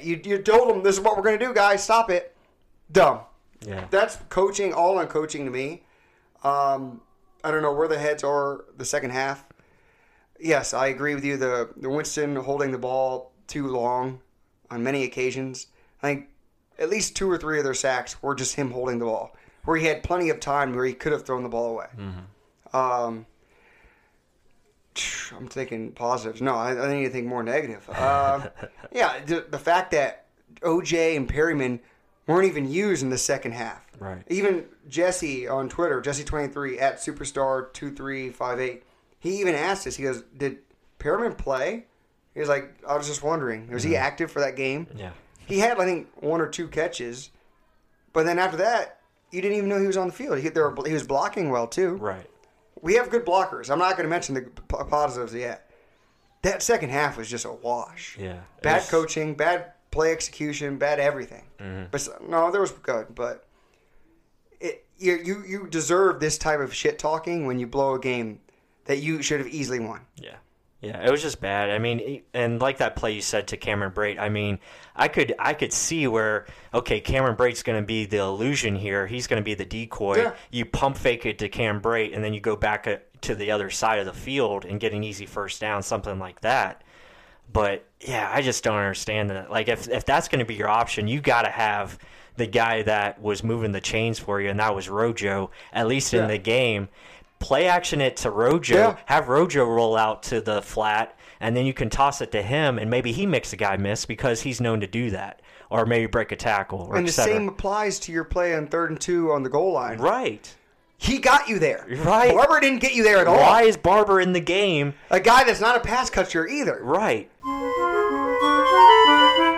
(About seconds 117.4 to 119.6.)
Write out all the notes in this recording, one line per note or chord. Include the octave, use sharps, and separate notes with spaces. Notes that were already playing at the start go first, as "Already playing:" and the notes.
C#4 C6
B4
F4
G#4
C#4
B4
D4 C#6
C5
C6
F#4
A#5
A4 B5
D4
C5
E4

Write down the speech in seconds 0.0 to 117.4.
You, you told them this is what we're going to do, guys. Stop it. Dumb. Yeah. That's coaching, all on coaching to me. Um, I don't know where the heads are the second half. Yes, I agree with you. The, the Winston holding the ball too long on many occasions. I think at least two or three of their sacks were just him holding the ball, where he had plenty of time where he could have thrown the ball away. Um, I'm thinking positives. No, I, I need to think more negative. Um, yeah, the, the fact that OJ and Perriman weren't even used in the second half. Right. Even Jesse on Twitter, Jesse23 at superstar2358, he even asked us, he goes, Did Perriman play? He was like, I was just wondering, was he active for that game? Yeah. He had, I think, one or two catches, but then after that, you didn't even know he was on the field. He, there were, he was blocking well, too. Right. We have good blockers. I'm not going to mention the p- positives yet. That second half was just a wash. Yeah. Bad was- coaching, bad play execution, bad everything. Mhm. But no, there was good. But it, you, you you deserve this type of shit talking when you blow a game that you should have easily won. Yeah. Yeah, it was just bad. I mean, and like that play you said to Cameron Brate, I mean, I could I could see where okay, Cameron Brate's going to be the illusion here. He's going to be the decoy. Yeah. You pump fake it to Cam Brate, and then you go back uh, to the other side of the field and get an easy first down, something like that. But yeah, I just don't understand that. Like, if if that's going to be your option, you got to have the guy that was moving the chains for you, and that was Rojo, at least in the game. Play action it to Rojo, Yeah. have Rojo roll out to the flat, and then you can toss it to him, and maybe he makes a guy miss because he's known to do that, or maybe break a tackle, or and the same applies to your play on third and two on the goal line. Right. He got you there. Right. Barber didn't get you there at all. Why is Barber in the game? A guy that's not a pass catcher either. Right.